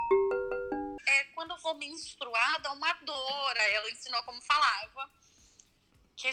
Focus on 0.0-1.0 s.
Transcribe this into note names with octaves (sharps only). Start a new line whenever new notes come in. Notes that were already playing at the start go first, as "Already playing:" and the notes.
Already playing: A#5
G4
B4
B4
D4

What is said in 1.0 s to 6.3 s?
é quando eu vou menstruar, dá uma dor. Aí ela ensinou como falava. Que